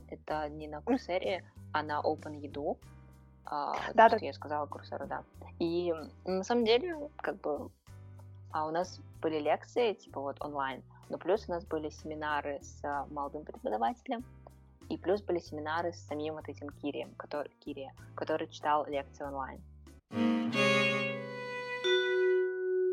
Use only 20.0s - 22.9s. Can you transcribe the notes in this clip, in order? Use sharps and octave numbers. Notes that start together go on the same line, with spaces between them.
G#2 A#3
C3 G#3 C#5
B4
F#4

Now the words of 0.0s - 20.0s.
Это не на Курсере, а на Open Еду. А, да, да. я сказала Курсеру, да. И на самом деле, как бы, а у нас были лекции, типа вот онлайн, но плюс у нас были семинары с молодым преподавателем, и плюс были семинары с самим вот этим Кирием, который, Кирия, который читал лекции онлайн.